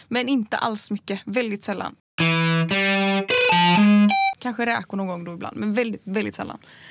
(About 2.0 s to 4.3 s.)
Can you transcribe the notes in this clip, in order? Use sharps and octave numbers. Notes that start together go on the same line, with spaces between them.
E3
G3
B4 C5
F3 A5
G#3
G5